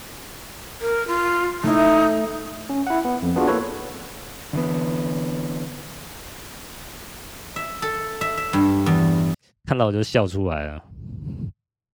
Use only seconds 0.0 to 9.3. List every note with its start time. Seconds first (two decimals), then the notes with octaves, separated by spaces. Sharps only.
0.81 A#4
1.08 F4
1.63 A3 D#4 E4
2.70 C#4
2.87 E4 F#5
3.05 B3
3.22 F2
3.36 B3 D4 F4 F#4 G#4
3.48 A#3 E4 A4 B4 C#5
4.53 D3 E3 B3
7.56 E5
7.82 A4
8.21 E5
8.37 E5
8.53 G2
8.86 E2